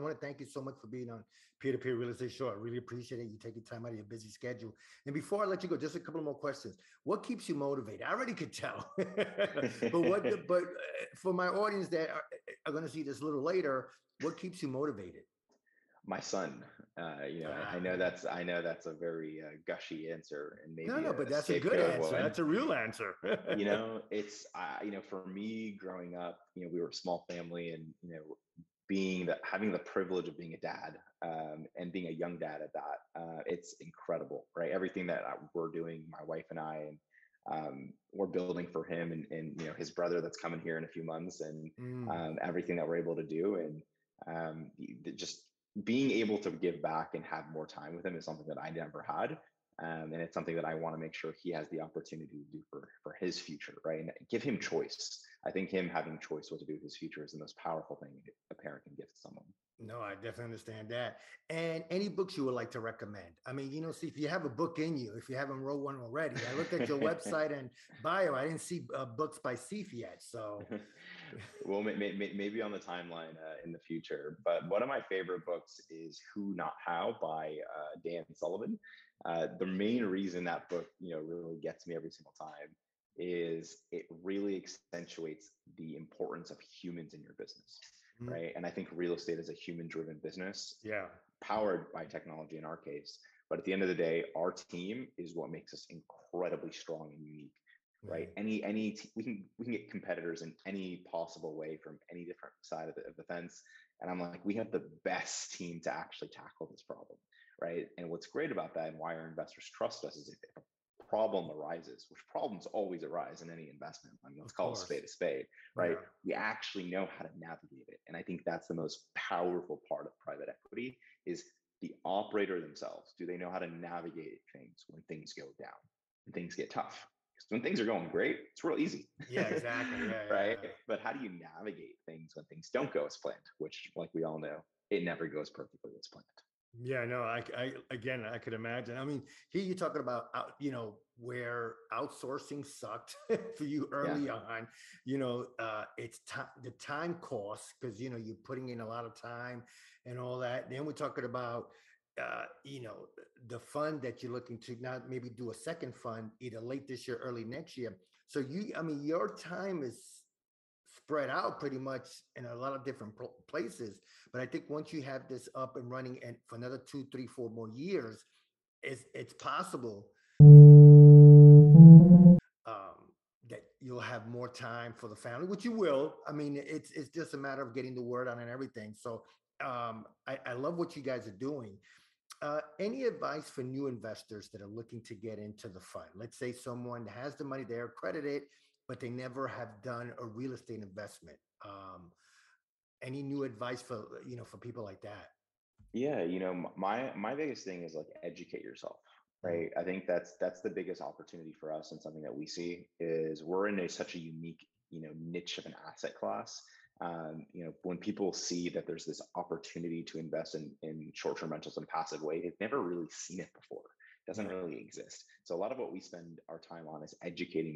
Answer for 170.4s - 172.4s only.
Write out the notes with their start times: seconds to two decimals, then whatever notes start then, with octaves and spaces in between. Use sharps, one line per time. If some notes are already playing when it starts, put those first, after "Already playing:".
Already playing: D3
171.74 E3
172.00 F3
172.14 F3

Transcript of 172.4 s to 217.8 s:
um, that you'll have more time for the family, which you will. I mean, it's it's just a matter of getting the word out and everything. So um, I, I love what you guys are doing. Uh, any advice for new investors that are looking to get into the fund? Let's say someone has the money, they're accredited, but they never have done a real estate investment. Um, any new advice for you know for people like that? Yeah you know my my biggest thing is like educate yourself mm-hmm. right? I think that's that's the biggest opportunity for us and something that we see is we're in a such a unique you know niche of an asset class. Um, you know when people see that there's this opportunity to invest in in short-term rentals in a passive way they've never really seen it before. It doesn't really exist. So a lot of what we spend our time on is educating